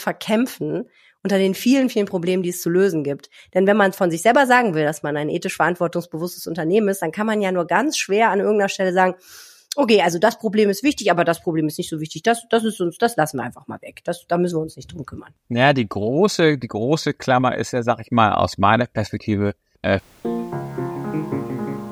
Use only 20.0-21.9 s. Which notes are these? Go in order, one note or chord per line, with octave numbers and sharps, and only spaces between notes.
F3 A#3
C#2
C3 F3
C#3
G#3
D#3
A#2 C#3
C3
G#3
C#3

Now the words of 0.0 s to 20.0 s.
verkämpfen unter den vielen, vielen Problemen, die es zu lösen gibt. Denn wenn man von sich selber sagen will, dass man ein ethisch verantwortungsbewusstes Unternehmen ist, dann kann man ja nur ganz schwer an irgendeiner Stelle sagen, okay, also das Problem ist wichtig, aber das Problem ist nicht so wichtig. Das, das ist uns, das lassen wir einfach mal weg. Das, da müssen wir uns nicht drum kümmern. Naja, die große, die große Klammer ist ja, sag ich mal, aus meiner Perspektive äh,